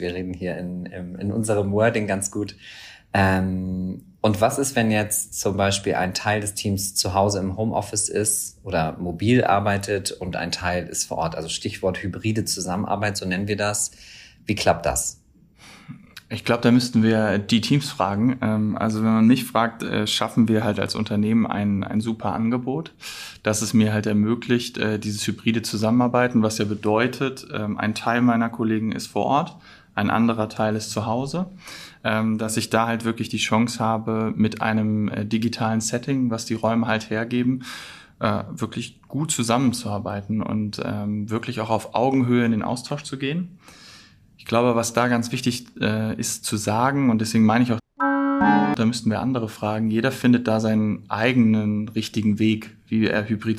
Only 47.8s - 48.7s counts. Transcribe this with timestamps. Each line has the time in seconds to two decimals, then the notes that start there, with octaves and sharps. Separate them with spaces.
48.00 C#4 B5 E6 G6
48.41 D3 G#3 A#3 D4 F#5 G#5 A#5 G6